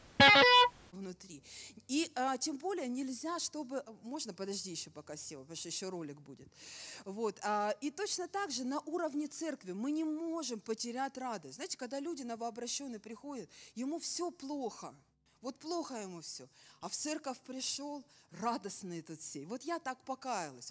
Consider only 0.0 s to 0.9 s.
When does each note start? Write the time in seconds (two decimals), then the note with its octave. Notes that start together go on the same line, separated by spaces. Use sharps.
0.21 C#4
0.28 G#4
0.35 C#4
0.42 B4